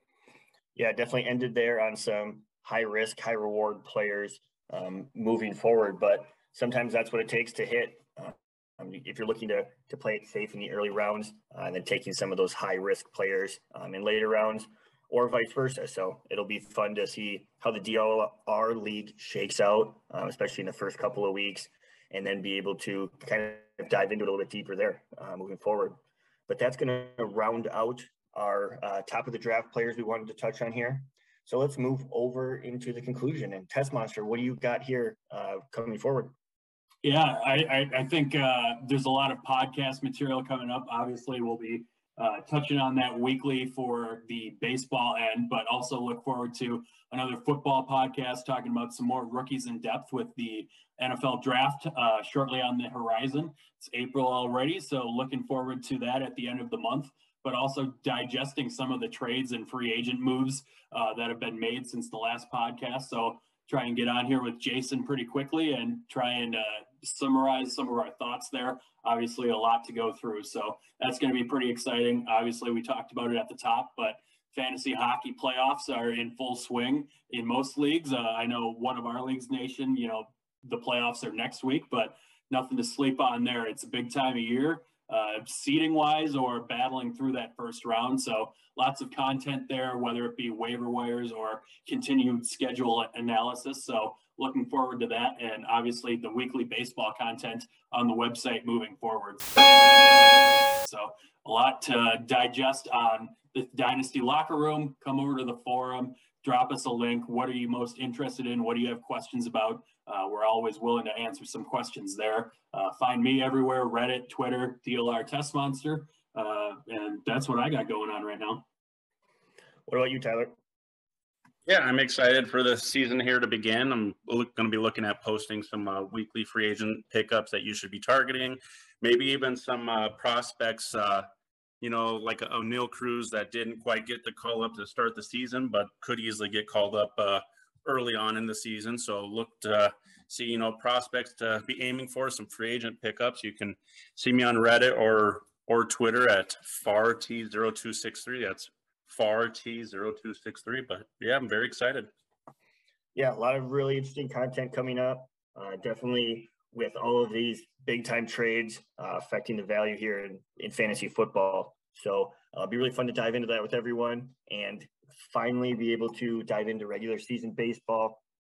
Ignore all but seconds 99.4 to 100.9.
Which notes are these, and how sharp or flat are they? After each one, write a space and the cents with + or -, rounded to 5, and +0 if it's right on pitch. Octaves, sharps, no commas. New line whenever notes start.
C#5 +0 G#5 +0